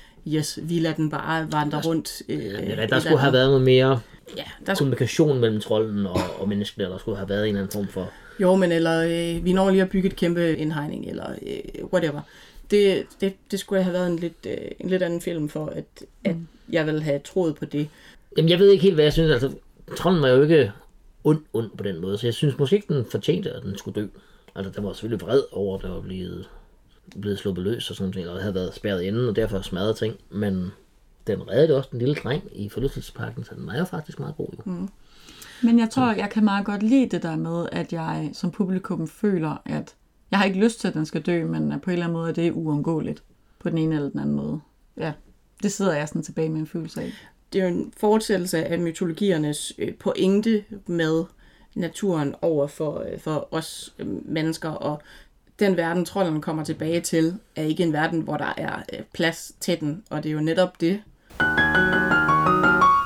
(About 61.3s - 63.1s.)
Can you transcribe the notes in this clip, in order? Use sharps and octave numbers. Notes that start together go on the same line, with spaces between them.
D#2 F#6
D#2 G#6
F#3 F#6
D#2 F#6
D#2 F6
D#3 C#6
F#3 D#6
D#2 F6
C#6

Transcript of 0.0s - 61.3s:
yes, vi lader den bare vandre rundt. Øh, ja, der, der skulle have været noget mere ja, der kommunikation mellem trolden og, og menneskene, der skulle have været en eller anden form for... Jo, men eller øh, vi når lige at bygge et kæmpe indhegning, eller øh, whatever. Det, det, det skulle have været en lidt, øh, en lidt anden film for, at, at jeg ville have troet på det. Jamen, jeg ved ikke helt, hvad jeg synes. Altså, trolden var jo ikke ond, ond på den måde, så jeg synes måske ikke, den fortjente, at den skulle dø. Altså, den var selvfølgelig vred over, at der var blevet, blevet sluppet løs og sådan noget, og havde været spærret inden, og derfor smadret ting, men den reddede også den lille dreng i forlystelsesparken, så den var jo faktisk meget god. Jo. Mm. Men jeg tror, jeg kan meget godt lide det der med, at jeg som publikum føler, at jeg har ikke lyst til, at den skal dø, men på en eller anden måde er det uundgåeligt. På den ene eller den anden måde. Ja, det sidder jeg sådan tilbage med en følelse af. Det er jo en fortsættelse af mytologiernes øh, pointe med naturen over for, øh, for os øh, mennesker, og den verden, trolden kommer tilbage til, er ikke en verden, hvor der er øh, plads til den, og det er jo netop det,